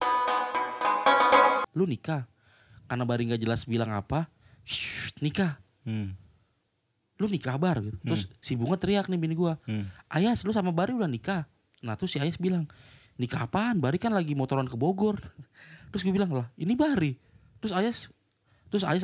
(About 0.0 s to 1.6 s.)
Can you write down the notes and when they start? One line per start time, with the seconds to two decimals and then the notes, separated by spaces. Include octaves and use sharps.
0.01 B2 B3
0.27 G#3 B3
0.55 B2
0.81 G#3 B3
1.06 B2 C#4
1.20 B3
1.32 G#3 B3 C#4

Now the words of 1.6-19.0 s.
lu nikah? Karena Bari nggak jelas bilang apa, "Shh, nikah. Hmm. Lu nikah bar gitu. Terus si Bunga teriak nih bini gue, Hmm. Ayas lu sama Bari udah nikah. Nah terus si Ayas bilang, nikah apaan? Bari kan lagi motoran ke Bogor. Terus gue bilang lah, ini Bari. Terus Ayas, terus Ayas